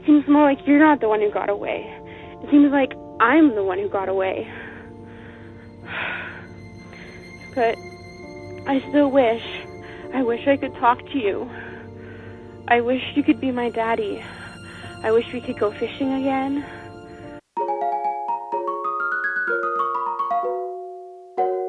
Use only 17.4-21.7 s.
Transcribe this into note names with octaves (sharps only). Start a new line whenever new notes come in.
F4 G#4 C#5 A#5
G#5
F5
G#5
G#5
A#5
F4 G#4 C#5 A#5
C#6
D#6
F6
F#6
G#6
F#6
F4 A#4 C#5 F6
D#6
D#6
C#6
B5
A#5
C#6
F5
F#4 B4
F#4 A#4 C#5 F#5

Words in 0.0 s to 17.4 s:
seems more like you're not the one who got away. It seems like I'm the one who got away. But I still wish, I wish I could talk to you. I wish you could be my daddy. I wish we could go fishing again.